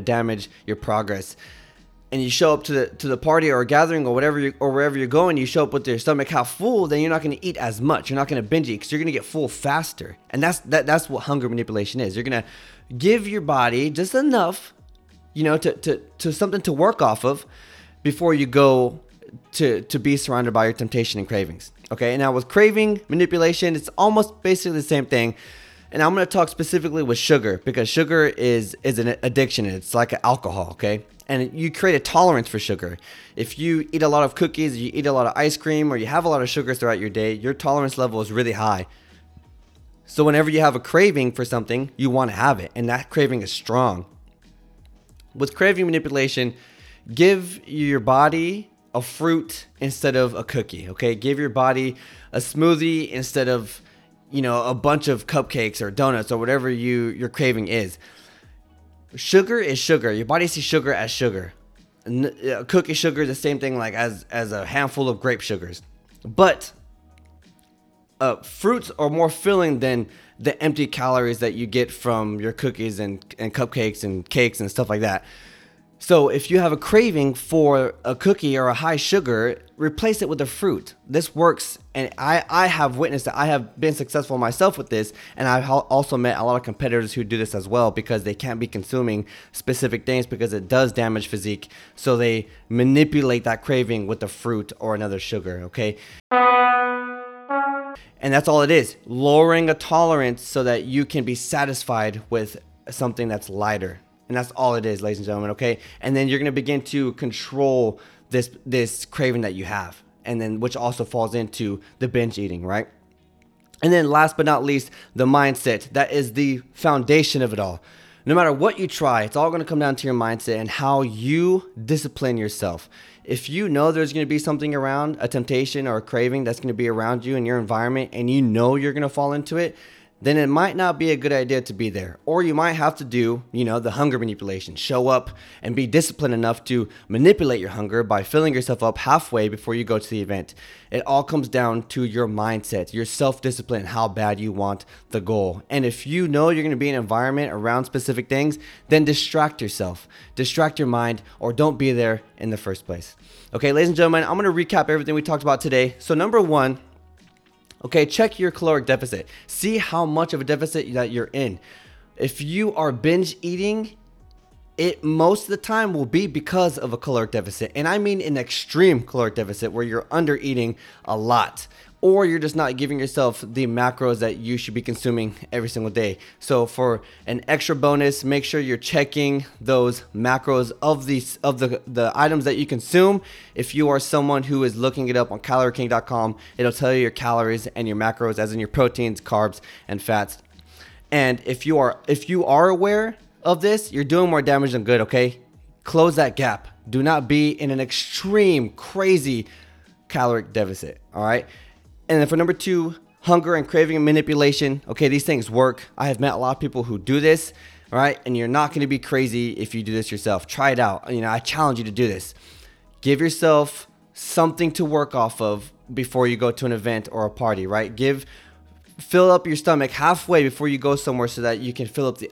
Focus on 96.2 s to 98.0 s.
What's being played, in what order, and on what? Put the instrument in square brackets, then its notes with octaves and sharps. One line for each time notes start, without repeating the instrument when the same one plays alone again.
[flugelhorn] B3
C#4